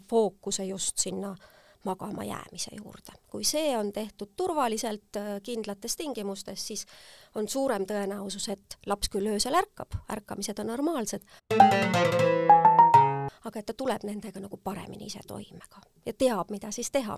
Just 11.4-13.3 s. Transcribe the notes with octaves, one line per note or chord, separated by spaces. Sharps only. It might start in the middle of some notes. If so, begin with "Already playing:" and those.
A3
G#3 G5
G3
F#3
F3
E3
F3
E3
G#5
A5
A#5
C#3 A#5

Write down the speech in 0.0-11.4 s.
fookuse just sinna äh, magama jäämise juurde. kui see on tehtud turvaliselt äh, kindlates tingimustes, siis on suurem tõenäosus, et laps küll öösel ärkab, ärkamised on normaalsed,